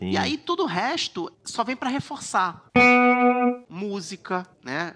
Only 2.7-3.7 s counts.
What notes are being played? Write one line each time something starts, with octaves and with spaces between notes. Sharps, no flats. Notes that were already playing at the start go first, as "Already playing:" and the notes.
B3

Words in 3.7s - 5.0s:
Música, né?